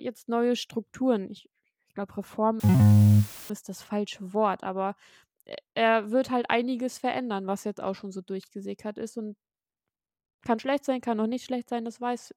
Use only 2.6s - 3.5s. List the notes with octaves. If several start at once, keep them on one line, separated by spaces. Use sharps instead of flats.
G#2
F#3
C3
G#2